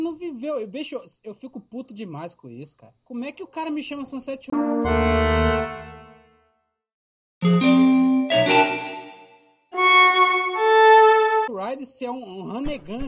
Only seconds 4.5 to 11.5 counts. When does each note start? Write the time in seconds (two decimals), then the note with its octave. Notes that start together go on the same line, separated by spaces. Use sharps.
4.52 A#3 D4
4.85 D#2 A3 F#5 C6
7.42 F3 G#4
7.61 C4 D5
8.30 B1 D#4 C#5 E5
8.46 D4 F#4 A#4 G5 A5
9.75 F#4 C#6
10.57 A4 A5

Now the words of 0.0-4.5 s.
não viveu. Eu, bicho, eu, eu fico puto demais com isso, cara. Como é que o cara me chama Sunset